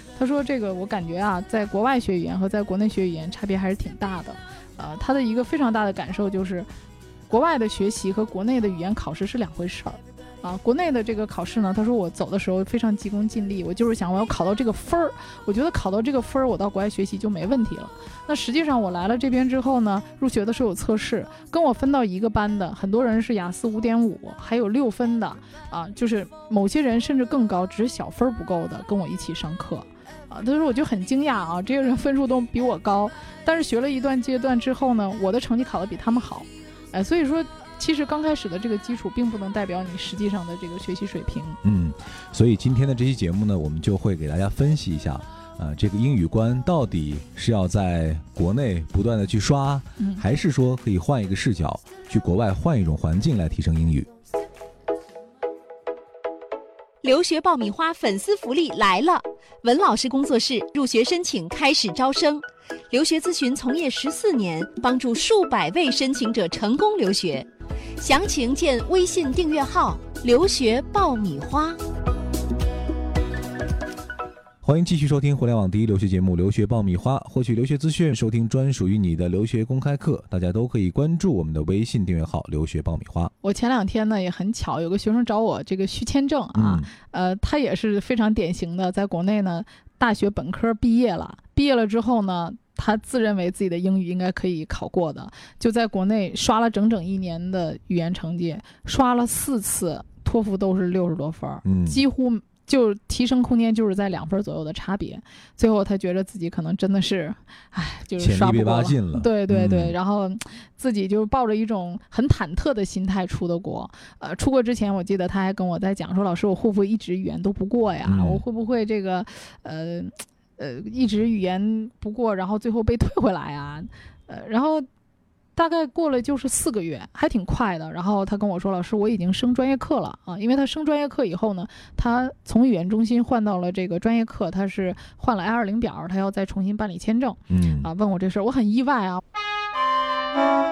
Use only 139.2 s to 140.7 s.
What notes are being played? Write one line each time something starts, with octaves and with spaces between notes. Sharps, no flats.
G#4
C4 D5 C6
C#4 E4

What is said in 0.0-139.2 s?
他说这个我感觉啊，在国外学语言和在国内学语言差别还是挺大的。呃，他的一个非常大的感受就是，国外的学习和国内的语言考试是两回事儿。啊，国内的这个考试呢，他说我走的时候非常急功近利，我就是想我要考到这个分儿，我觉得考到这个分儿，我到国外学习就没问题了。那实际上我来了这边之后呢，入学的时候有测试，跟我分到一个班的很多人是雅思五点五，还有六分的啊，就是某些人甚至更高，只是小分儿不够的，跟我一起上课啊。他说我就很惊讶啊，这些人分数都比我高，但是学了一段阶段之后呢，我的成绩考得比他们好，哎，所以说。其实刚开始的这个基础并不能代表你实际上的这个学习水平。嗯，所以今天的这期节目呢，我们就会给大家分析一下，呃，这个英语关到底是要在国内不断的去刷，还是说可以换一个视角，去国外换一种环境来提升英语？留学爆米花粉丝福利来了！文老师工作室入学申请开始招生，留学咨询从业十四年，帮助数百位申请者成功留学。详情见微信订阅号“留学爆米花”。欢迎继续收听互联网第一留学节目《留学爆米花》，获取留学资讯，收听专属于你的留学公开课。大家都可以关注我们的微信订阅号“留学爆米花”。我前两天呢也很巧，有个学生找我这个续签证啊，呃，他也是非常典型的，在国内呢大学本科毕业了，毕业了之后呢。他自认为自己的英语应该可以考过的，就在国内刷了整整一年的语言成绩，刷了四次托福都是六十多分儿，几乎就提升空间就是在两分左右的差别。最后他觉得自己可能真的是，唉，就是刷不过了。对对对，然后自己就抱着一种很忐忑的心态出的国。呃，出国之前我记得他还跟我在讲说，老师我会不会一直语言都不过呀？我会不会这个呃？呃，一直语言不过，然后最后被退回来啊，呃，然后大概过了就是四个月，还挺快的。然后他跟我说：“老师，我已经升专业课了啊！”因为他升专业课以后呢，他从语言中心换到了这个专业课，他是换了 I 二零表，他要再重新办理签证。嗯，啊，问我这事儿，我很意外啊。